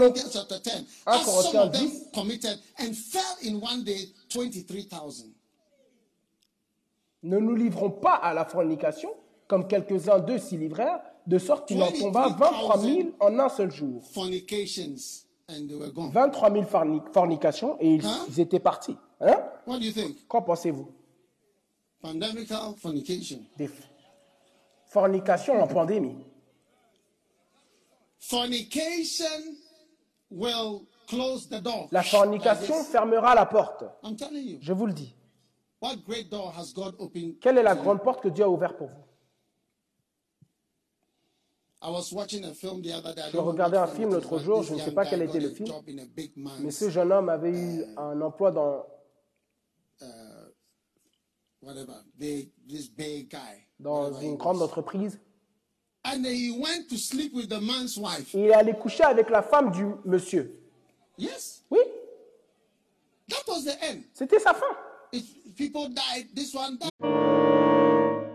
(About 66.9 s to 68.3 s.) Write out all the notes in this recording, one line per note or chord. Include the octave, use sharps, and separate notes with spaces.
A2 D#3 A#3 D4 C#5 A#5